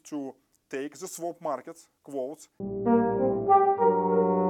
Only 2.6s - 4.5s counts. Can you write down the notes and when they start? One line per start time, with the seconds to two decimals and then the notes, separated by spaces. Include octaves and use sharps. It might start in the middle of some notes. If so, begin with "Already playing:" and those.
Already playing: A#1 A2 G3
2.86 A#3
3.17 C4
3.48 G4
3.78 G2 F#3 A#4
4.10 A#4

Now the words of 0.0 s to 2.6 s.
to take the swap market quotes